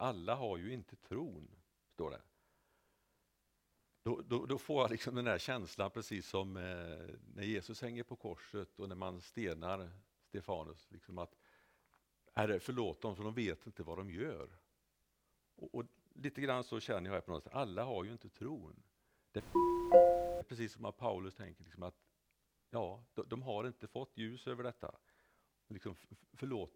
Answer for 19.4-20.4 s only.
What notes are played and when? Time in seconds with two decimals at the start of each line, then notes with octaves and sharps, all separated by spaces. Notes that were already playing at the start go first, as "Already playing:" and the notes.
19.55 F4
19.92 C5 F5